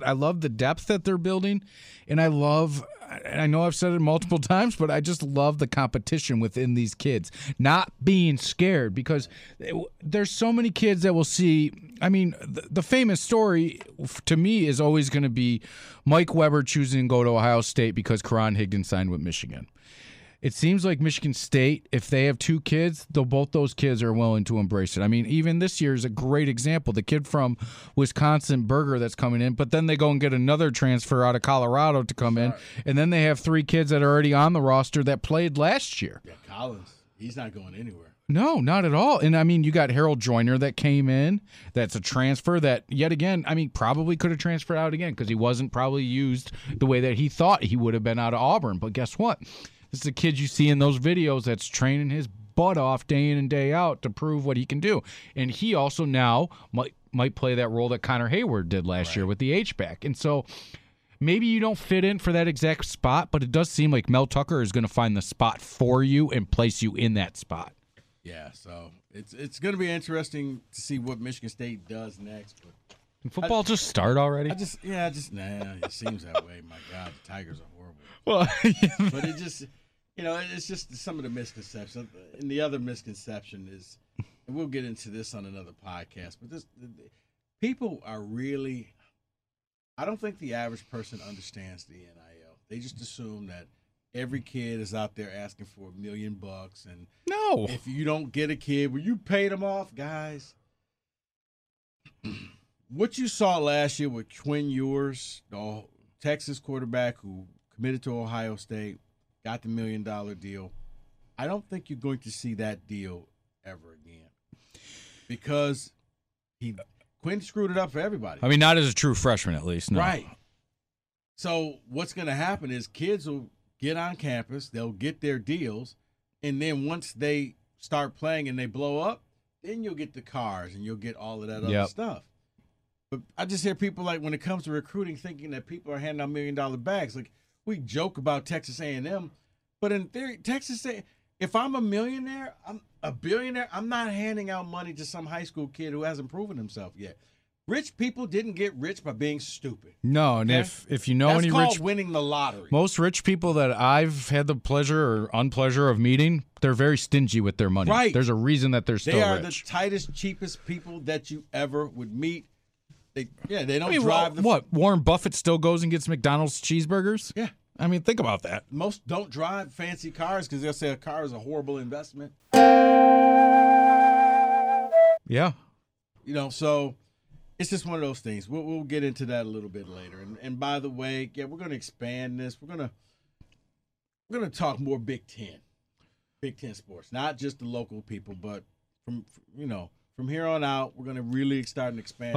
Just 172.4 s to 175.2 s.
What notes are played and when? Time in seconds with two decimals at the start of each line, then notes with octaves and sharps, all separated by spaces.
172.54 A#3 C4 G5
174.93 E5